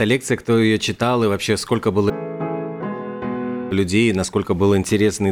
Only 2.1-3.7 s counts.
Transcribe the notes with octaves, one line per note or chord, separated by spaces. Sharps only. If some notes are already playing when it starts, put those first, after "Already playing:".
Already playing: E3 A3 C#4 E4 G#4
E3 A3 C#4 E4 G#4
B2 G#3 B3 F#4 B4
B2 G#3 B3 F#4 B4